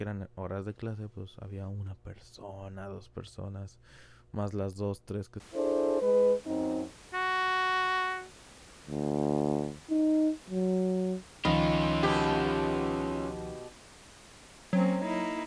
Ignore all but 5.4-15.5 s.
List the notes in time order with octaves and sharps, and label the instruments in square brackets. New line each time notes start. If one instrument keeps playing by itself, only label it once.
[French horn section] D4 E4 G#4 A4 C5
G#3 B4
F#2 C4 D#4
[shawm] F#4
[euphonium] D2
D#4
F#3
[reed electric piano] C#2 F3 B5 [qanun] D#3 [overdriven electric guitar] C#4 F4
[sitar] B2 G4
[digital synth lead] F#3 [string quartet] A#3 C4 C#4
[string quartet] A#3 D#4 E4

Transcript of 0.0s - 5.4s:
eran horas de clase, pues había una persona, dos personas, más las dos, tres que